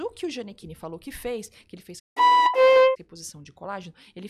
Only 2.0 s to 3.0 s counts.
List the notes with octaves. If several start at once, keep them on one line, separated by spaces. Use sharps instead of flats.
B5
C5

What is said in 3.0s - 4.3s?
reposição de colágeno, ele